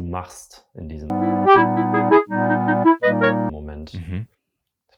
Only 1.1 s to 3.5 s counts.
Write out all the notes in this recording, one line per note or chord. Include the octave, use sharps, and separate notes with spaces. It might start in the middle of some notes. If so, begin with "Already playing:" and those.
Already playing: G#2 G3 B3
E4
G4
A#2 G3 B3 D#4 E4
E4
E4 G#4
E4 G#4
A#2 G3 B3 D#4
D#4
D#4
E4
A#2 G3 A#3 D#4 B4 D#5
A#4 C#5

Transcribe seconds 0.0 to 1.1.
machst in diesem